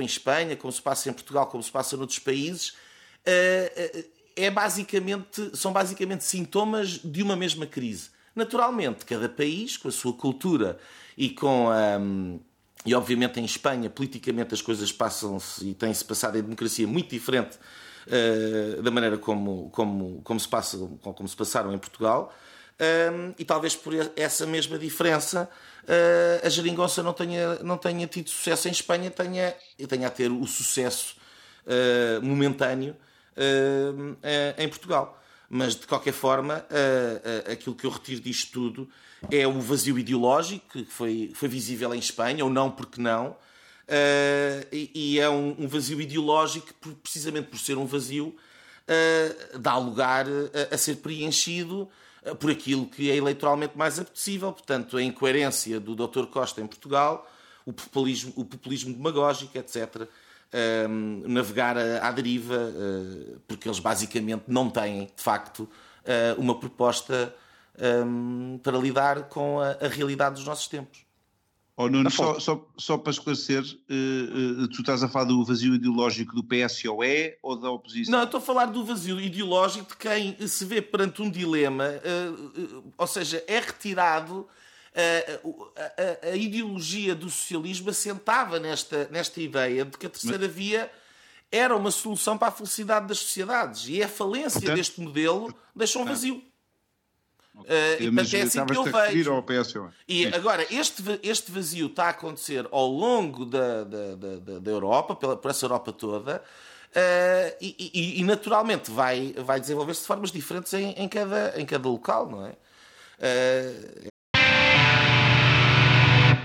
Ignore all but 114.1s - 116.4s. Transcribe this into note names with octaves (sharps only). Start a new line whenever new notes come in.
C4 D4
B2 D3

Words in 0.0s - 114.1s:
em Espanha, como se passa em Portugal, como se passa noutros países, é basicamente, são basicamente sintomas de uma mesma crise. Naturalmente, cada país, com a sua cultura e com a. Um, e obviamente em Espanha, politicamente, as coisas passam-se e têm-se passado em democracia muito diferente uh, da maneira como, como, como, se passa, como se passaram em Portugal. Um, e talvez por essa mesma diferença uh, a geringonça não tenha, não tenha tido sucesso em Espanha tenha, tenha a ter o sucesso uh, momentâneo uh, em Portugal. Mas, de qualquer forma, aquilo que eu retiro disto tudo é o vazio ideológico que foi, foi visível em Espanha, ou não porque não, Uh, e, e, é um, um, vazio ideológico que, precisamente por ser um vazio, uh, dá lugar a, a, ser preenchido por aquilo que é eleitoralmente mais apetecível. Portanto, a incoerência do Dr. Costa em Portugal, o populismo, o populismo demagógico, etc. Um, navegar à deriva, uh, porque eles basicamente não têm, de facto, uh, uma proposta um, para lidar com a, a, realidade dos nossos tempos. Oh, Nuno, só, só, só para esclarecer, uh, tu estás a falar do vazio ideológico do PSOE ou da oposição? Não, eu estou a falar do vazio ideológico de quem se vê perante um dilema, ou seja, é retirado a, a, a, ideologia do socialismo assentava nesta, nesta ideia de que a terceira Mas... via era uma solução para a felicidade das sociedades e a falência Portanto, deste modelo deixou um vazio. Okay. Uh, e portanto é assim que eu vejo. E agora, este, este vazio está a acontecer ao longo da, da, da, da Europa, pela, por essa Europa toda, uh, e, e, e, naturalmente vai, vai desenvolver-se de formas diferentes em, em, cada, em cada local, não é? Uh,